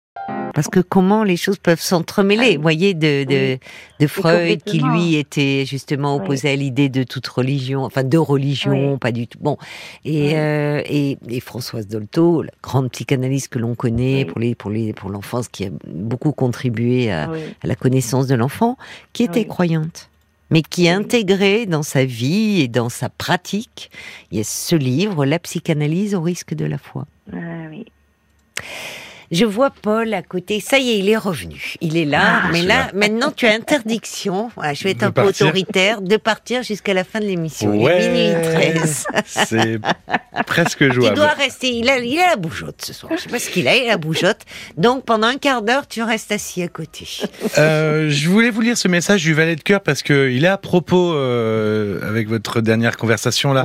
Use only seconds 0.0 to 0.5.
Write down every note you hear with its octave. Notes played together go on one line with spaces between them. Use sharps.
F5 G5
C3 F3 G#3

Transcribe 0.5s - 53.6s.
Parce que comment les choses peuvent s'entremêler, Ah vous voyez, de, de, Freud qui lui était justement Oui. opposé à l'idée de toute religion, enfin de religion, Oui. pas du tout. Bon, et, Oui. euh, et, et Françoise Dolto, la grande psychanalyste que l'on connaît pour les pour les pour l'enfance, qui a beaucoup contribué à, la connaissance de l'enfant, qui était croyante, mais qui intégrait dans sa vie et dans sa pratique, il y a ce livre, La psychanalyse au risque de la foi. Ah oui. Je vois Paul à côté. Ça y est, il est revenu. Il est là. Ah, mais là, maintenant, tu as interdiction. Voilà, je vais être De un peu partir. autoritaire de partir jusqu'à la fin de l'émission. Il est minuit 13. c'est presque Tu jouable. dois rester. Il a, il a la bougeotte ce soir. Je sais pas ce qu'il a. Il a la bougeotte. Donc, pendant un quart d'heure, tu restes assis à côté. Euh, je voulais vous lire ce message du valet de cœur parce que il est à propos euh, avec votre dernière conversation là.